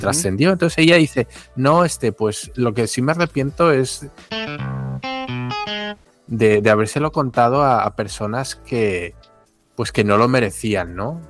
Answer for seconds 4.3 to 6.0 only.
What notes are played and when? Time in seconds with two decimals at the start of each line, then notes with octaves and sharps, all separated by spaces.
4.32 A3
4.47 D3
4.59 C2
5.04 C4
5.28 B2
5.51 G#4
5.67 G#3